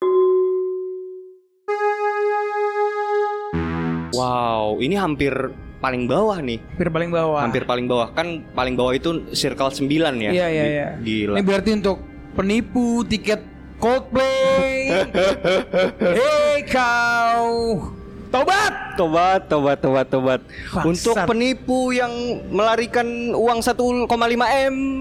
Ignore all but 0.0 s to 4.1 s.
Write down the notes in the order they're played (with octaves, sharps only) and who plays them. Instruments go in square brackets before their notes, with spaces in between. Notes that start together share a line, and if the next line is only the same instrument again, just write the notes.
[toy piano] F#4
[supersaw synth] G#4
E2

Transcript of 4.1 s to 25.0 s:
Wow, ini hampir paling bawah nih. Hampir paling bawah. Hampir paling bawah. Kan paling bawah itu circle 9 ya. Iya iya iya. Gila. Ini berarti untuk penipu tiket Coldplay. Hei kau. Tobat. Tobat, tobat, tobat, tobat. Untuk penipu yang melarikan uang 1,5 m